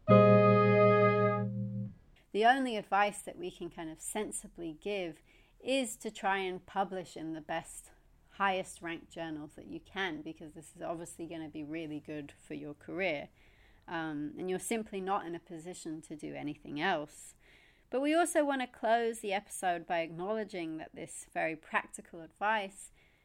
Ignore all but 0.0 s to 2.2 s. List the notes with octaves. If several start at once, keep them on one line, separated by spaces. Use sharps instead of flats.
A#2 G3 G#4 C5 D#5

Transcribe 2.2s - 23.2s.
the only advice that we can kind of sensibly give is to try and publish in the best highest ranked journals that you can because this is obviously going to be really good for your career. Um, and you're simply not in a position to do anything else. But we also want to close the episode by acknowledging that this very practical advice